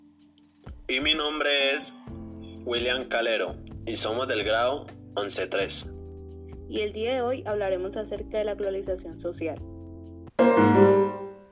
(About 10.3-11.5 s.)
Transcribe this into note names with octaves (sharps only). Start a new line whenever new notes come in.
A#3 C5
G#2
G3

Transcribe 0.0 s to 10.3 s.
Y mi nombre es William Calero y somos del grado 11.3. Y el día de hoy hablaremos acerca de la globalización social.